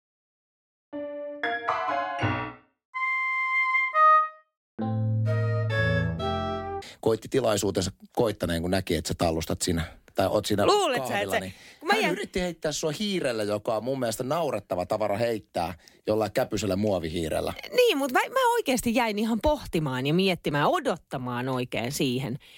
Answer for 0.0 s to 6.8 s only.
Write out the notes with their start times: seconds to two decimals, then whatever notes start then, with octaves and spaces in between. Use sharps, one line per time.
0.93 D4
1.43 A#4 F5 G#6
1.68 E5 F#5 A5 B5 C6 D6
1.88 C#5 F5 F#5 G#5 C6
2.19 B1 F#3 C4 C#7 F7
2.95 C6
3.94 D#5
4.79 A2 C4
5.26 A#4 D#5
5.70 E2 A4 C#5
6.20 F1 G4 E5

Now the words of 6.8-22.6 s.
koitti tilaisuutensa koittaneen, kun näki, että sä tallustat siinä tai oot siinä Luulet sä, kahvilla, se- niin mä hän jään- yritti heittää sua hiirellä, joka on mun mielestä naurettava tavara heittää jollain käpysellä muovihiirellä. Niin, mutta mä, mä oikeasti jäin ihan pohtimaan ja miettimään, odottamaan oikein siihen,